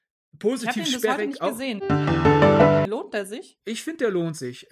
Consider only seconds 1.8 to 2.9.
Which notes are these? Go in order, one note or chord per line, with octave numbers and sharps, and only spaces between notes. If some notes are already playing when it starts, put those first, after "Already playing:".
Already playing: G4
D3
E2
D3 A4
G2 A4 D5
D3 B4 E5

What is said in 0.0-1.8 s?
positiv ich hab ihn bis heute nicht gesehen.